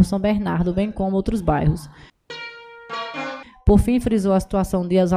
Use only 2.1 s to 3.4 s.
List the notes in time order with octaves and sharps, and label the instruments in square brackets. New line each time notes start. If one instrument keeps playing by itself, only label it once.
[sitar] A#4
A3 A#4
A#3 C4 D4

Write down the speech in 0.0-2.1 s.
São Bernardo, bem como outros bairros.